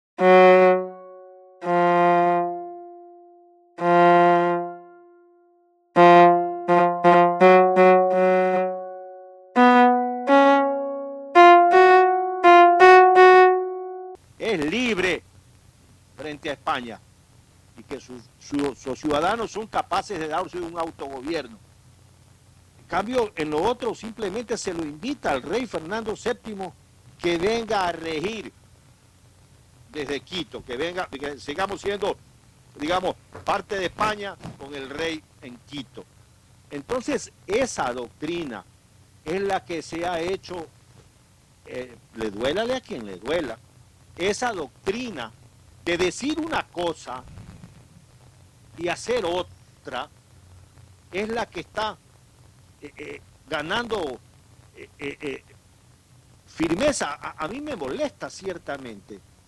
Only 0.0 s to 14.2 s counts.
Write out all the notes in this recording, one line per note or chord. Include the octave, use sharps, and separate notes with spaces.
F#3
F3
F3
F3
F3
F3
F#3
F#3
F#3
B3
C#4
F4
F#4
F4
F#4
F#4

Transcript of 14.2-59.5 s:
es libre frente a España y que sus, sus- ciudadanos son capaces de darse un autogobierno. En cambio, en lo otro simplemente se lo invita al rey Fernando VII que venga a regir desde Quito, que venga, que sigamos siendo, digamos, parte de España con el rey en Quito. Entonces, esa doctrina es la que se ha hecho, eh, le duélale a quien le duela, esa doctrina de decir una cosa y hacer otra es la que está eh, eh, ganando eh, firmeza. A, a mí me molesta ciertamente